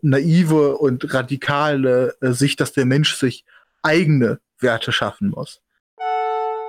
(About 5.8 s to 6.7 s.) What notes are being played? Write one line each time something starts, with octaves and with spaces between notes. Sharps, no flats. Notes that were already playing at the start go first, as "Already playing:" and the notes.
A4 F#5